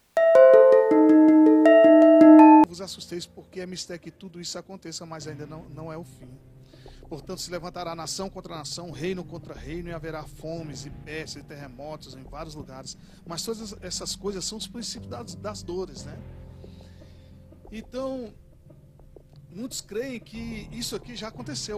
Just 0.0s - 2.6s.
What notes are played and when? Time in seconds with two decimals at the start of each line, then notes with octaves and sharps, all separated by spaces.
0.17 E5
0.35 C5
0.54 A4
0.72 A4
0.91 D#4
1.09 D#4
1.28 D#4
1.46 A4
1.66 E5
1.84 D#4
2.02 E5
2.21 D#4
2.39 A5